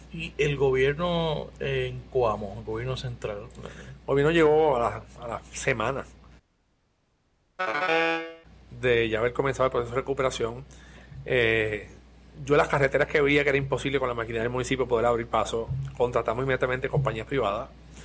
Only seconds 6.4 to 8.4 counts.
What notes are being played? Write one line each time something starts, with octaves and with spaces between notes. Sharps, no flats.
F#3
A2
D3
F#3
E3